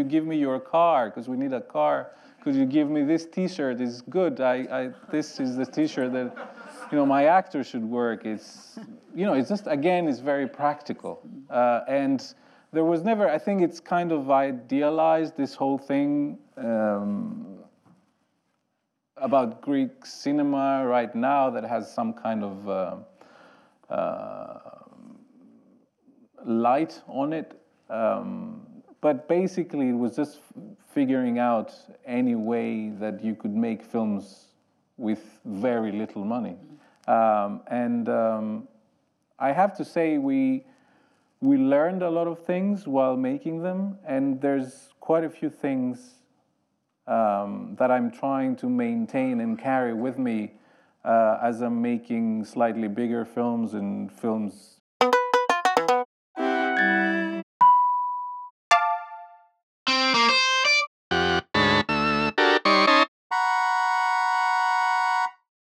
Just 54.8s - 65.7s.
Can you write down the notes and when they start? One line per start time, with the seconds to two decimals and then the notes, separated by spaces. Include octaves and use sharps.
55.01 B3
55.13 B4
55.34 B4
55.49 F4
55.65 F#4
55.77 E3
55.88 B3
56.37 C4 E4 G4 F#5
56.77 G3 E4 G#6 A6
57.61 B5
58.71 F5 A5 D6
59.88 C4
60.14 A#3
60.29 C5
60.65 D5
61.11 F2 G4 F#5
61.54 D2 G#2 C#5 A5 B5
61.89 D2 A3 E6
62.38 D4 F#4 G4 A4 A#4
62.65 G3 D#4 C#5 D5 C6 C#6
62.87 C#4 D#4 C#5 D#5 A5 C6
63.31 F#5 A#5 B5 C#6